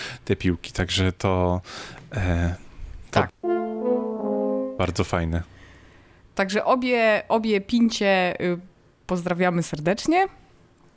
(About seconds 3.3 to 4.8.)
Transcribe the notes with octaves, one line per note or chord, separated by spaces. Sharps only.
A3 F4
B3
G#3 C4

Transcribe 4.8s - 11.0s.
bardzo fajne. Także obie, obie Pincie y, pozdrawiamy serdecznie.